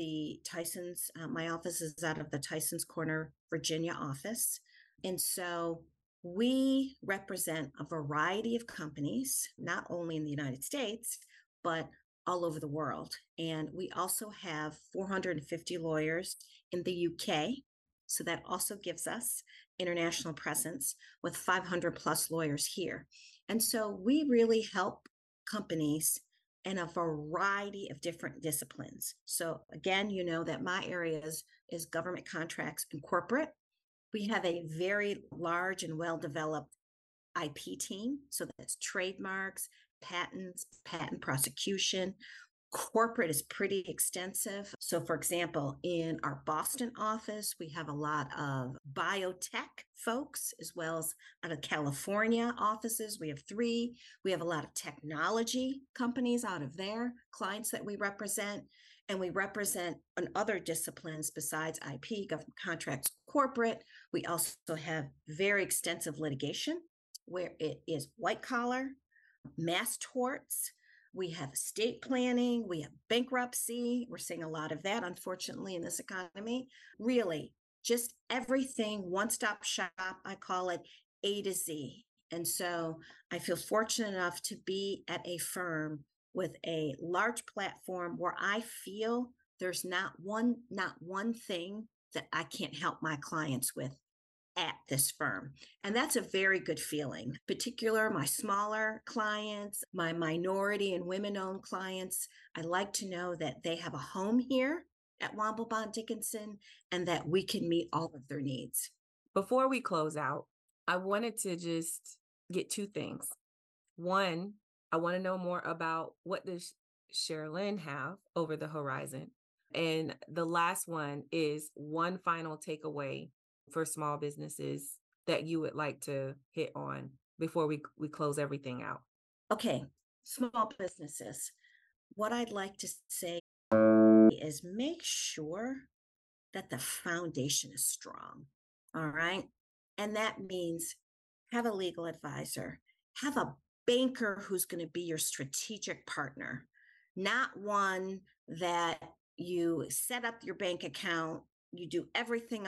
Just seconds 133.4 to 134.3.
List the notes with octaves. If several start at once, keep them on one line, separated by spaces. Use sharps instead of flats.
A2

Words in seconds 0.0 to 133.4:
the Tyson's, uh, my office is out of the Tyson's Corner, Virginia office. And so we represent a variety of companies, not only in the United States, but all over the world. And we also have 450 lawyers in the UK. So that also gives us international presence with 500 plus lawyers here. And so we really help companies in a variety of different disciplines. So again, you know that my area is, is government contracts and corporate. We have a very large and well developed IP team. So that's trademarks, patents, patent prosecution. Corporate is pretty extensive. So, for example, in our Boston office, we have a lot of biotech folks, as well as out of California offices. We have three. We have a lot of technology companies out of there, clients that we represent. And we represent on other disciplines besides IP, government contracts, corporate. We also have very extensive litigation where it is white collar, mass torts. We have estate planning, we have bankruptcy. We're seeing a lot of that, unfortunately, in this economy. Really, just everything, one stop shop, I call it A to Z. And so I feel fortunate enough to be at a firm with a large platform where I feel there's not one not one thing that I can't help my clients with at this firm. And that's a very good feeling. Particular my smaller clients, my minority and women owned clients, I like to know that they have a home here at Womble Bond Dickinson and that we can meet all of their needs. Before we close out, I wanted to just get two things. One, I want to know more about what does Cherylyn have over the horizon. And the last one is one final takeaway for small businesses that you would like to hit on before we, we close everything out? Okay, small businesses. What I'd like to say